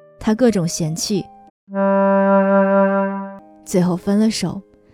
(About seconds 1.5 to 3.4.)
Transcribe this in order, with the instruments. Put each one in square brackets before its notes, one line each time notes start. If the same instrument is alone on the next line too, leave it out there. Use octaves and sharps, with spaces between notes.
[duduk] G3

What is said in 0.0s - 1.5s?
他各种嫌弃，